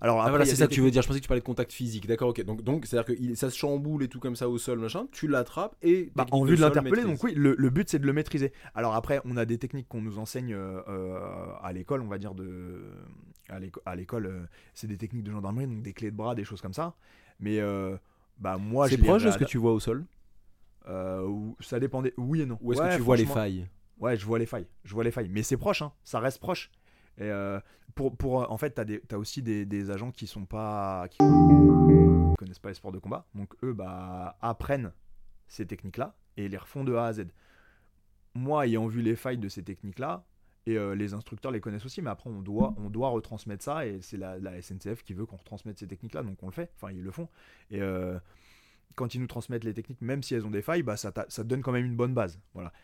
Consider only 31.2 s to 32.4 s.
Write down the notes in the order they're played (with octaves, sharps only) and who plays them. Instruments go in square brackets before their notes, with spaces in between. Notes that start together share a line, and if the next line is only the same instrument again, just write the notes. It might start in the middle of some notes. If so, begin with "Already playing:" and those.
Already playing: [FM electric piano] D3 G4
E2
D3
E2
D3
E2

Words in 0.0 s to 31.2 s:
Alors Ah après, voilà, il y a c'est ça que tu veux dire. Je pensais que tu parlais de contact physique. D'accord, ok. Donc, donc c'est-à-dire que il- ça se chamboule et tout comme ça au sol, machin. Tu l'attrapes et Bah, en vue de l'interpeller, donc oui, le, le but c'est de le maîtriser. Alors après, on a des techniques qu'on nous enseigne euh, euh, à l'école, on va dire de à l'éco- à l'école, c'est des techniques de gendarmerie, donc des clés de bras, des choses comme ça. Mais euh, bah moi, C'est proche de ce que tu vois au sol? Euh, ça dépendait. Oui et non. Ou est-ce Ouais, que tu vois les failles? Ouais, je vois les failles. Je vois les failles. Mais c'est proche, hein. Ça reste proche. Et euh, pour, pour, en fait, t'as, des, t'as aussi des, des agents qui sont pas, qui